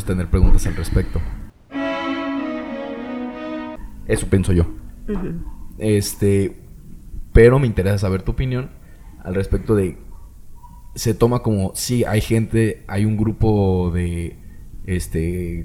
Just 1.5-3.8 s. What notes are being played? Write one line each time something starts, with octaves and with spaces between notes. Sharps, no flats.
C#4 E4
B3 D#4
A#3 C#4
B3 D#4
B3 D#4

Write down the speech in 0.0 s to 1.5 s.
tener preguntas al respecto.